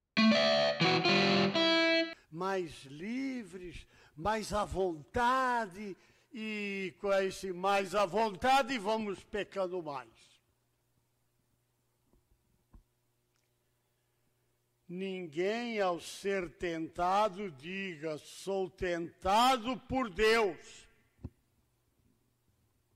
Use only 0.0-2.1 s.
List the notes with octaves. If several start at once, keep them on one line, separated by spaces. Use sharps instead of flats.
A3
D5 E5
E3 F#4
G3 F4
E4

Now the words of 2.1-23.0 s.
mais livres, mais à vontade e conhece mais a vontade vamos pecando mais. Ninguém, ao ser tentado, diga: sou tentado por Deus.